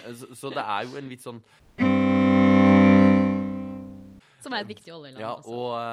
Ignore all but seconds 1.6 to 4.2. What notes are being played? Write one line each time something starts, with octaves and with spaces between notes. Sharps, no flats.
G2 C4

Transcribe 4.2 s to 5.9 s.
Som er et viktig oljeland, ja. Og,